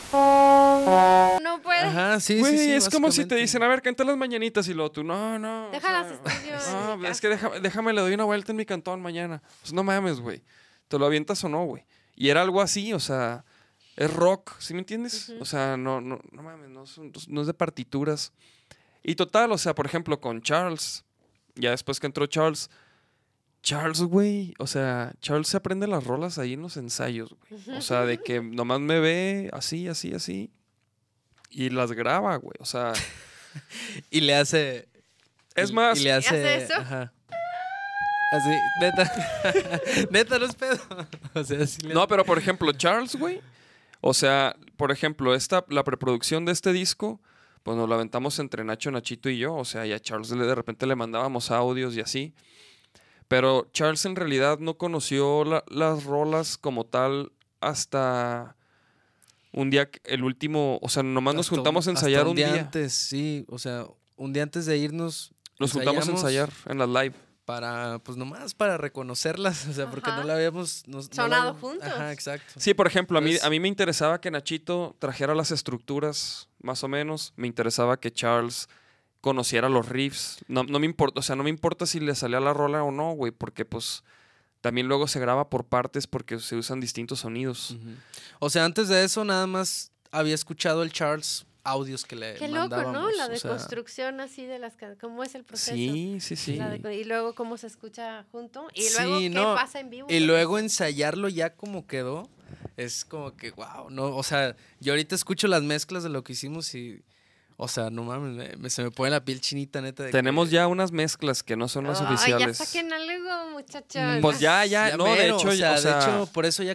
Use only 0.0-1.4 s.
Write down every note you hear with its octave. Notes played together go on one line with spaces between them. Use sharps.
C#4
F#3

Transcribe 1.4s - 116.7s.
no puedes? Ajá, sí, güey, sí, sí, es como si te dicen, a ver, canta las mañanitas y luego tú, no, no. o Deja sea, las estudios en No, es que déjame, déjame, le doy una vuelta en mi cantón mañana. Pues no mames, güey. ¿Te lo avientas o no, güey? Y era algo así, o sea, es rock, ¿sí me entiendes? O sea, no, no, no mames, no, son- no es de partituras. Y total, o sea, por ejemplo, con Charles, ya después que entró Charles, Charles, güey, o sea, Charles se aprende las rolas ahí en los ensayos, güey. O sea, de que nomás me ve así, así, así. Y las graba, güey. O sea, Y le hace. es y- más, Y le hace. hace eso? Ajá. Así, neta. neta, no es pedo. O sea, así le No, pero por ejemplo, Charles, güey. O sea, por ejemplo, esta, la preproducción de este disco, pues nos la aventamos entre Nacho, Nachito y yo. O sea, y a Charles le, de repente le mandábamos audios y así. Pero Charles en realidad no conoció la- las rolas como tal hasta un día, el último, o sea, nomás nos un- juntamos a hasta ensayar un día. antes, sí. O sea, un día antes de irnos. Nos juntamos a ensayar en las live. Para, pues nomás para reconocerlas. O sea, porque Ajá. no la habíamos. no Sonado la- juntos. Ajá, exacto. Sí, por ejemplo, a mí, Pues- a mí me interesaba que Nachito trajera las estructuras, más o menos. Me interesaba que Charles conociera los riffs. No, no me importa, o sea, no me importa si le salía la rola o no, güey, porque pues también luego se graba por partes porque se usan distintos sonidos. O sea, antes de eso nada más había escuchado el Charles audios que le Qué loco, ¿no? La sea, deconstrucción así de las... ¿Cómo es el proceso? Sí, sí, sí. De- y luego cómo se escucha junto. Y Sí, luego qué no, pasa en vivo. Y luego ensayarlo ya como quedó, es como que, wow, no, o sea, yo ahorita escucho las mezclas de lo que hicimos y, o sea, no mames, me- me- se me pone la piel chinita, neta. de Tenemos que- ya unas mezclas que no son las Ay, ya oficiales. saquen algo, muchachos. Pues ya, ya, no, de hecho, o sea, o sea, de hecho, por eso ya